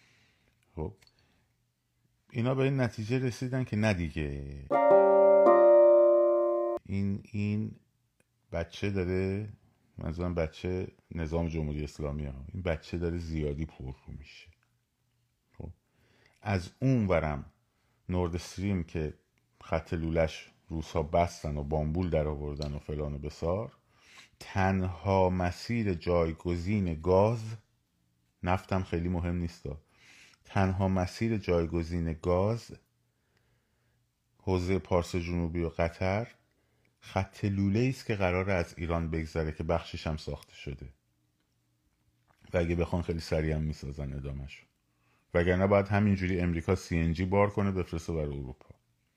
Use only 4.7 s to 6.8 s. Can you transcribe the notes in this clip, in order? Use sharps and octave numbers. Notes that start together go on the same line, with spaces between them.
C#4 D5 F5 A#5
G3
F4 D5 D#5 A#5